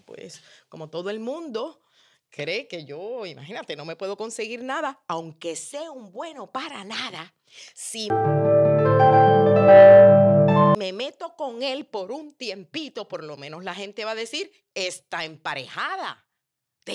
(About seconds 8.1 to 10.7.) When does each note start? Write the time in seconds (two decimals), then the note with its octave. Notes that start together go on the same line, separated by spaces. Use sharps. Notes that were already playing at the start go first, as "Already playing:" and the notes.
Already playing: A2 A3 G4 E5 G5
8.24 D3
8.45 A3
8.65 A3
8.78 A4
8.85 A2 C5
8.99 G5
9.06 A2
9.13 G5
9.26 G3
9.46 A2 D5
9.56 E5
9.67 A2 G5
9.88 A2
10.08 D3
10.28 D3
10.48 G3 A5
10.56 C6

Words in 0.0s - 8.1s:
pues como todo el mundo cree que yo, imagínate, no me puedo conseguir nada, aunque sea un bueno para nada. Si